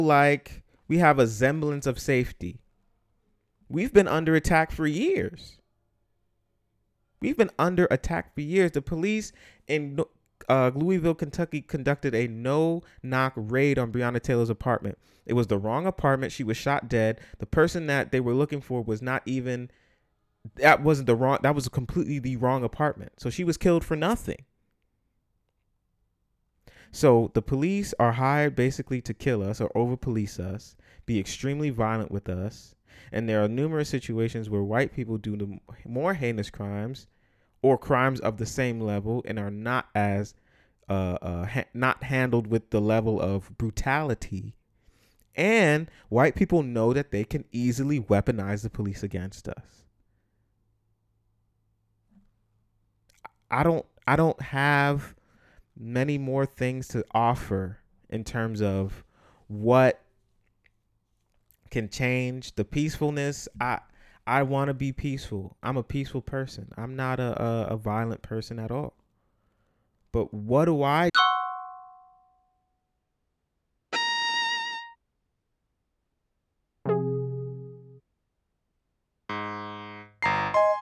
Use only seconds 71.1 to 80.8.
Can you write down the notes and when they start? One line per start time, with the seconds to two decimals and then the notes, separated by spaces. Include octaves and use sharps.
71.15 F#5 C6 C#6 D#6 E6 F#6
73.93 A#5
76.86 C3 F3 G#4
79.29 G#2
80.22 G1 A#5 C7
80.54 D#5 G#5 C6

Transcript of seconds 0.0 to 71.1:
like we have a semblance of safety. We've been under attack for years. We've been under attack for years. The police in uh, Louisville, Kentucky conducted a no knock raid on Breonna Taylor's apartment. It was the wrong apartment. She was shot dead. The person that they were looking for was not even that wasn't the wrong that was completely the wrong apartment. So she was killed for nothing. So the police are hired basically to kill us or over police us, be extremely violent with us. And there are numerous situations where white people do more heinous crimes or crimes of the same level and are not as uh, uh, ha- not handled with the level of brutality. And white people know that they can easily weaponize the police against us. I don't I don't have many more things to offer in terms of what can change the peacefulness. I I want to be peaceful. I'm a peaceful person. I'm not a, a, a violent person at all. But what do I